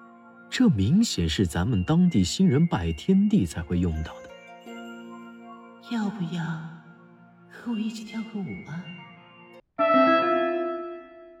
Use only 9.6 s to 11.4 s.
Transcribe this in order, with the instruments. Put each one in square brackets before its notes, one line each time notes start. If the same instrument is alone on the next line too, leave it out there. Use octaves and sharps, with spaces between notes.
[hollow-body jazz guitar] D4 [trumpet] E5
[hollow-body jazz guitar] C4
E4
F4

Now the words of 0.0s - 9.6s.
这明显是咱们当地新人拜天地才会用到的。要不要和我一起跳个舞啊？